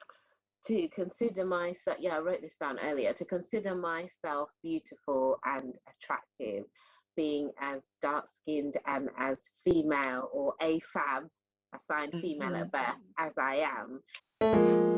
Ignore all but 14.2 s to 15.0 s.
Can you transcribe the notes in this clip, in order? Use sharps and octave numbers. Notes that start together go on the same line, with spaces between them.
A3
F3 G#3 A#3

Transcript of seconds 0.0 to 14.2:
to consider myself, yeah, I wrote this down earlier, to consider myself beautiful and attractive, being as dark skinned and as female or AFAB, assigned female at birth, as I am,